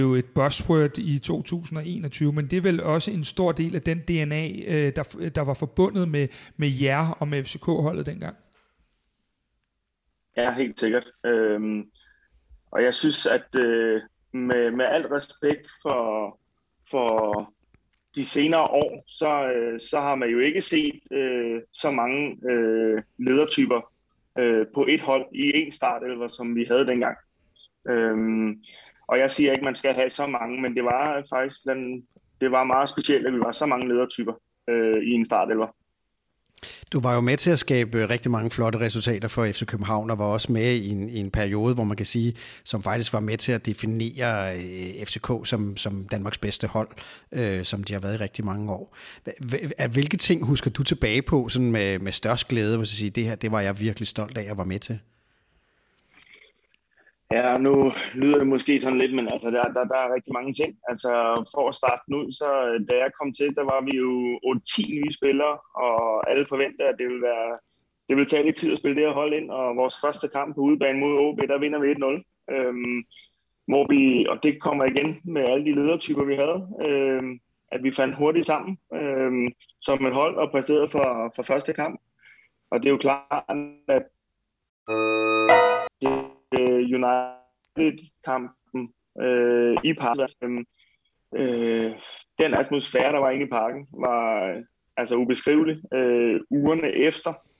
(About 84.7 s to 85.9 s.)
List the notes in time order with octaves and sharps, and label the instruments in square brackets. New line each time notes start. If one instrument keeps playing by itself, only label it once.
[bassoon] A2 [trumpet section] D#6
[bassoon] B4 [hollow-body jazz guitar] E5 F5 A#5